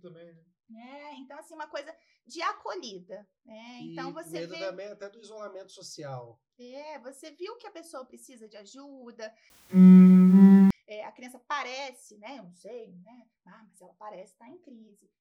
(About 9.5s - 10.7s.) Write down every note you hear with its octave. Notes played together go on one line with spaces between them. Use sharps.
F#3
G3